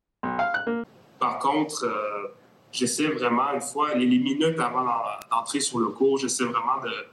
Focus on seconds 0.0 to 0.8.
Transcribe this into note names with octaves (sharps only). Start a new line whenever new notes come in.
B1
F5
F#6
A#3